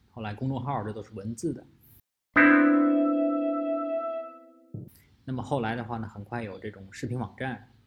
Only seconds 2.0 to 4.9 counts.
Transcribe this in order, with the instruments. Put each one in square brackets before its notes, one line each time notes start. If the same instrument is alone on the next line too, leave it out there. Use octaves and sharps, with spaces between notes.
[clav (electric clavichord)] B3 C4 E4 [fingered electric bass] D4 [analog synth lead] E5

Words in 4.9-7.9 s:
那么后来的话呢，很快有这种视频网站